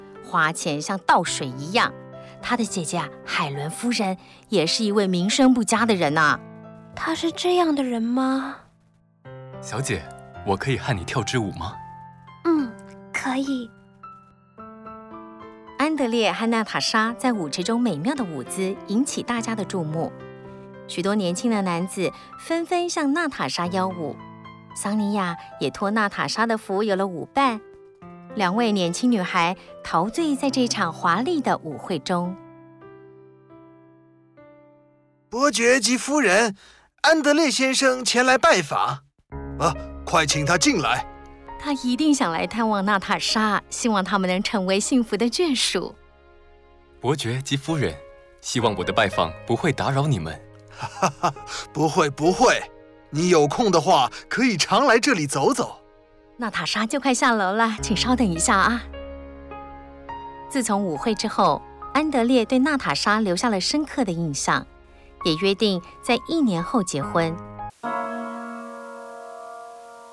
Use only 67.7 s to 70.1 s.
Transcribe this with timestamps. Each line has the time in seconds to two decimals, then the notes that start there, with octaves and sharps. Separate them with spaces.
67.83 A#3 E4 C#5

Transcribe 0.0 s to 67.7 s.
花钱像倒水一样。他的姐姐啊，海伦夫人也是一位名声不佳的人呐。他是这样的人吗？小姐，我可以和你跳支舞吗？嗯，可以。安德烈和娜塔莎在舞池中美妙的舞姿引起大家的注目，许多年轻的男子纷纷向娜塔莎邀舞，桑尼亚也托娜塔莎的福有了舞伴。两位年轻女孩陶醉在这场华丽的舞会中。伯爵及夫人，安德烈先生前来拜访，啊，快请他进来。他一定想来探望娜塔莎，希望他们能成为幸福的眷属。伯爵及夫人，希望我的拜访不会打扰你们。哈哈哈，不会不会，你有空的话可以常来这里走走。娜塔莎就快下楼了，请稍等一下啊。自从舞会之后，安德烈对娜塔莎留下了深刻的印象，也约定在一年后结婚。